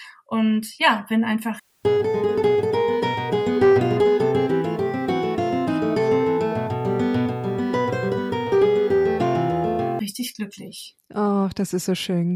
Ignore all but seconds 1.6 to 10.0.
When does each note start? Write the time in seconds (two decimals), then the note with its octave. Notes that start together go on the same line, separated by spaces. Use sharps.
1.85 B2 G#4
2.00 B2 A4
2.14 G#3
2.24 G#4
2.29 B3
2.37 A4
2.43 B2 G#4
2.58 B2 A4
2.73 G#3 A#4
2.88 B3
3.02 B2 A#4
3.17 B2
3.32 G#3 G#4
3.46 B3
3.61 B2 G4
3.76 B2
3.81 F4
3.91 G#3
4.00 G#4
4.05 B3
4.20 C3 A4
4.34 C4 G#4
4.49 E3 G4
4.64 A3 F4
4.79 C3 G4
4.94 C4
5.08 E3 F#4
5.23 A3
5.38 C3 F4
5.52 C4
5.67 E3 D#4
5.82 A3
5.96 C3 A4
6.11 C4
6.26 E3
6.41 A3
6.55 B2
6.70 B2
6.85 G3
6.99 B3
7.14 B2
7.29 B2
7.44 G3
7.58 B3
7.73 B2 B4
7.88 B2 C5
8.03 G3
8.12 B4
8.17 B3
8.32 B2 A#4
8.46 B2
8.52 G4
8.61 G3 G#4
8.76 B3
8.90 E2 G4
9.05 A3
9.20 C3 F4
9.35 E3
9.50 E2
9.64 A3
9.79 C3